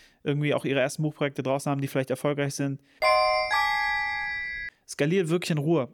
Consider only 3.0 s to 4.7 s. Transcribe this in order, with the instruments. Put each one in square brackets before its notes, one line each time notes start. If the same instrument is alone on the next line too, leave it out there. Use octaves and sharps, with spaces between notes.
[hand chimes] D#5 F#5 C6 [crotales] C7 D7
[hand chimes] G#5 A5 D6 [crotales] G#6 B6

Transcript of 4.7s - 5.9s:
skaliert wirklich in Ruhe.